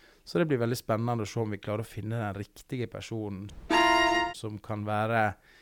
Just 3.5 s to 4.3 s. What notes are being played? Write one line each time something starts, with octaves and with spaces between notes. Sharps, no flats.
E4 F4 A#5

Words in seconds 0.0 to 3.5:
Så det blir veldig spennende å se om vi klarer å finne den riktige personen